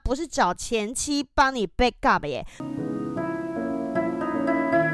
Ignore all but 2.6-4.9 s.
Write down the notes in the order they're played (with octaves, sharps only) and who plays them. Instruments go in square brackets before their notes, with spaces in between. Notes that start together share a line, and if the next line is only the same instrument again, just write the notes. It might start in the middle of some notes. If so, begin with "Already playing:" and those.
Already playing: [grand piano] C#3 E3 G#3 B3 [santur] D#4
[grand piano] E3 G#3 B3
[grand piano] F3 [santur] E4
[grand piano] A#3 C#4
[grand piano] F3 [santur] E4
[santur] D#4
[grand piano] A#3 C#4
[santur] E4
[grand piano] D#3 [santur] E4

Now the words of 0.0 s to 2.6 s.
不是找前妻帮你 back up 耶，